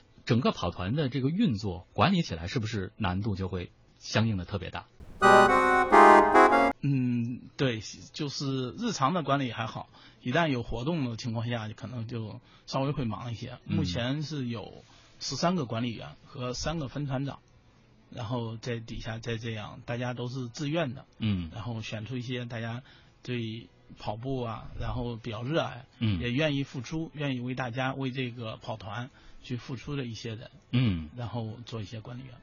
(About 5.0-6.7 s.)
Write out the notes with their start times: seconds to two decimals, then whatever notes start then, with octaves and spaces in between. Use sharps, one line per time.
5.22 B2 G3 G#3 G4 D#6 F#6
5.48 C4 F#4 F#5
5.92 G#3 A3 D#4 F4 G4 G#4
6.34 C4 E4 F#4 G#4
6.51 A#3 C#4 F5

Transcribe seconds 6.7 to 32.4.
嗯，对，就是日常的管理还好，一旦有活动的情况下，可能就稍微会忙一些。嗯目前是有十三个管理员和三个分团长，然后在底下再这样，大家都是自愿的，嗯然后选出一些大家对跑步啊，然后比较热爱，嗯也愿意付出，愿意为大家为这个跑团去付出的一些人，嗯然后做一些管理员。